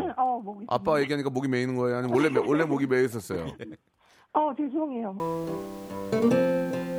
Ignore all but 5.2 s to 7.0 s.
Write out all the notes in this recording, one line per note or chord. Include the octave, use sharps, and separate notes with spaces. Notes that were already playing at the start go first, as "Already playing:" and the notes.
Already playing: E3
G2
G2
A3
A#3
F3 C4
F3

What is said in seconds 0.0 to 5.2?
어, 목이 아빠 얘기하니까 목이 메이는 거예요? 아니면 원래, 매- 원래 목이 메여 있었어요? 어, 죄송해요.